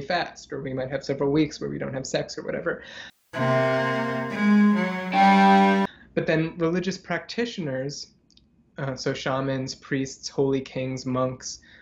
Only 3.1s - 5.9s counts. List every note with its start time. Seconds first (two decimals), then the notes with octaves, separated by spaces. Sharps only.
3.33 C3 A#3
4.30 G#3
4.75 F#3
5.13 G3 D4 G4